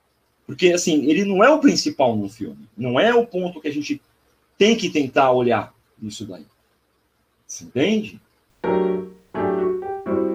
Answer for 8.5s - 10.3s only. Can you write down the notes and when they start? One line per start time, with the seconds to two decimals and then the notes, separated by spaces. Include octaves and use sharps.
8.64 F#3 A3 D4 G4 A#4
9.34 F#3 A3 D4 G4 G#4
9.58 F#4
9.82 G4
10.06 G3 C4 E4 F#4